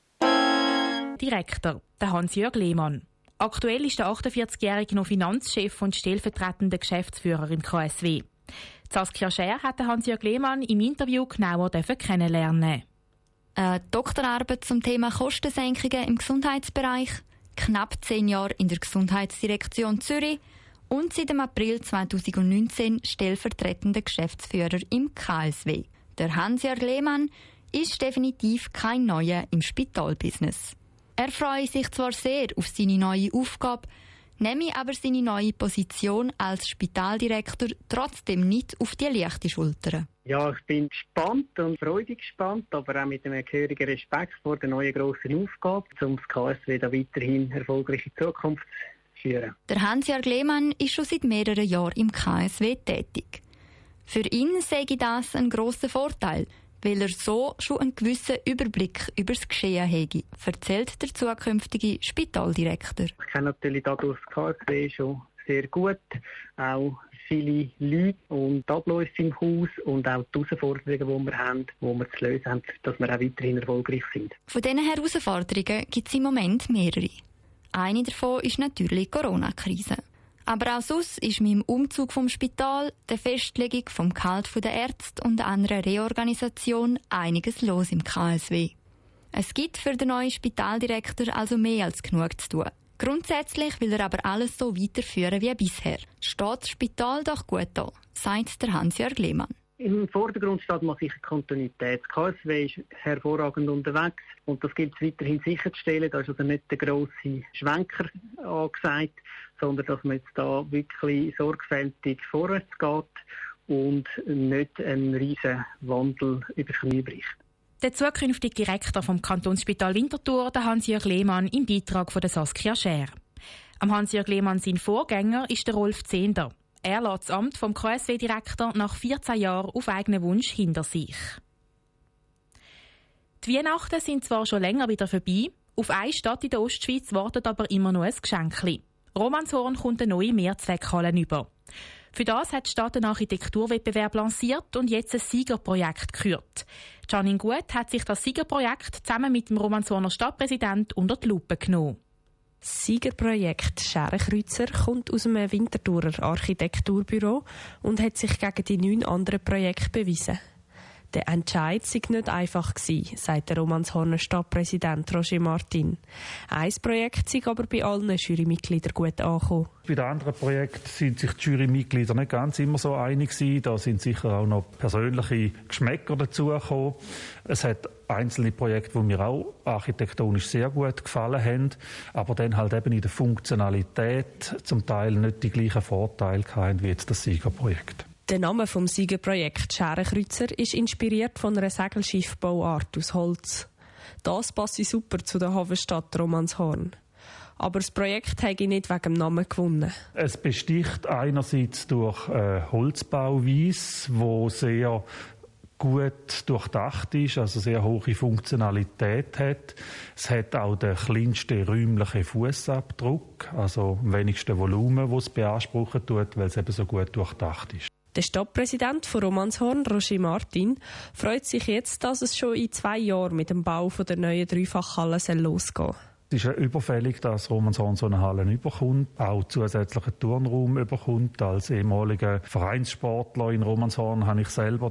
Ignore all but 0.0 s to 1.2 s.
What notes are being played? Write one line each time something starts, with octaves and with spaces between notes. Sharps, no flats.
A#3 C4 C#4 E4 G5 A5 G#6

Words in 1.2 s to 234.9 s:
Direktor, der Hans-Jörg Lehmann. Aktuell ist der 48-Jährige noch Finanzchef und stellvertretender Geschäftsführer im KSW. Saskia Scher hat Hans-Jörg Lehmann im Interview genauer kennenlernen. Eine Doktorarbeit zum Thema Kostensenkungen im Gesundheitsbereich, knapp zehn Jahre in der Gesundheitsdirektion Zürich und seit dem April 2019 stellvertretender Geschäftsführer im KSW. Der Hans-Jörg Lehmann ist definitiv kein Neuer im Spitalbusiness. Er freue sich zwar sehr auf seine neue Aufgabe, nehme aber seine neue Position als Spitaldirektor trotzdem nicht auf die leichte Schulter. Ja, ich bin gespannt und freudig gespannt, aber auch mit einem gehörigen Respekt vor der neuen grossen Aufgabe, um das KSW da weiterhin erfolgreich in Zukunft zu führen. Der Hans-Jörg Lehmann ist schon seit mehreren Jahren im KSW tätig. Für ihn sage das ein grosser Vorteil, weil er so schon einen gewissen Überblick über das Geschehen hätte, erzählt der zukünftige Spitaldirektor. Ich kenne natürlich dadurch das KSW schon sehr gut, auch viele Leute und die Abläufe im Haus und auch die Herausforderungen, die wir haben, die wir zu lösen haben, dass wir auch weiterhin erfolgreich sind. Von diesen Herausforderungen gibt es im Moment mehrere. Eine davon ist natürlich die Corona-Krise. Aber auch sonst ist mit dem Umzug vom Spital, der Festlegung vom Gehalt der Ärzte und einer Reorganisation einiges los im KSW. Es gibt für den neuen Spitaldirektor also mehr als genug zu tun. Grundsätzlich will er aber alles so weiterführen wie bisher. Steht das Spital doch gut da, sagt der Hans-Jörg Lehmann. Im Vordergrund steht mal sicher Kontinuität. Das KSW ist hervorragend unterwegs und das gilt es weiterhin sicherzustellen. Da ist also nicht der grosse Schwenker angesagt, sondern dass man jetzt da wirklich sorgfältig vorwärts geht und nicht einen riesen Wandel über Knie bricht. Der zukünftige Direktor vom Kantonsspital Winterthur, der Hans-Jörg Lehmann, im Beitrag von der Saskia Scher. Am Hans-Jörg Lehmann sein Vorgänger ist der Rolf Zehnder. Er lässt das Amt vom KSW-Direktor nach 14 Jahren auf eigenen Wunsch hinter sich. Die Weihnachten sind zwar schon länger wieder vorbei, auf eine Stadt in der Ostschweiz wartet aber immer noch ein Geschenkli. Romanshorn kommt eine neue Mehrzweckhalle über. Für das hat die Stadt einen Architekturwettbewerb lanciert und jetzt ein Siegerprojekt gekürt. Janine Gut hat sich das Siegerprojekt zusammen mit dem Romanshorner Stadtpräsident unter die Lupe genommen. Das Siegerprojekt Scherenkreuzer kommt aus einem Winterthurer Architekturbüro und hat sich gegen die neun anderen Projekte bewiesen. Der Entscheid sei nicht einfach gewesen, sagt der Romanshorner Stadtpräsident Roger Martin. Ein Projekt sei aber bei allen Jurymitgliedern gut angekommen. Bei den anderen Projekten sind sich die Jurymitglieder nicht ganz immer so einig gewesen. Da sind sicher auch noch persönliche Geschmäcker dazugekommen. Es hat einzelne Projekte, die mir auch architektonisch sehr gut gefallen haben, aber dann halt eben in der Funktionalität zum Teil nicht die gleichen Vorteile hatten wie jetzt das Siegerprojekt. Der Name vom Siegerprojekt Scherenkreuzer ist inspiriert von einer Segelschiffbauart aus Holz. Das passt super zu der Hafenstadt Romanshorn. Aber das Projekt habe ich nicht wegen dem Namen gewonnen. Es besticht einerseits durch äh, Holzbauweise, wo sehr gut durchdacht ist, also sehr hohe Funktionalität hat. Es hat auch den kleinsten räumlichen Fußabdruck, also wenigste Volumen, das es beanspruchen tut, weil es eben so gut durchdacht ist. Der Stadtpräsident von Romanshorn, Roger Martin, freut sich jetzt, dass es schon in zwei Jahren mit dem Bau der neuen Dreifachhalle losgehen soll. Es ist ja überfällig, dass Romanshorn so eine Halle überkommt, auch zusätzlichen Turnraum überkommt. Als ehemaliger Vereinssportler in Romanshorn habe ich selber